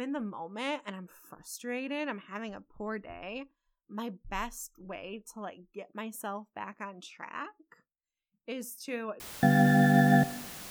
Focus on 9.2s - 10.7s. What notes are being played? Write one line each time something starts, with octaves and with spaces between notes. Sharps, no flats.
D3 G3 B3 F5 G5 A6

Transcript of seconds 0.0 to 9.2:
in the moment and I'm frustrated, I'm having a poor day, my best way to like get myself back on track is to